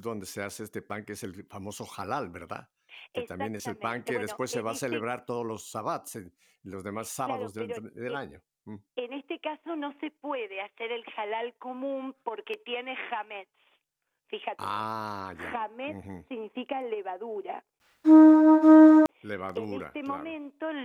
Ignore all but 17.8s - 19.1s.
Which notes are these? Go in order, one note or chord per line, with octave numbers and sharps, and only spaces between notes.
D#4
D#4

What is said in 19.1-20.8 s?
Levadura. En este momento, en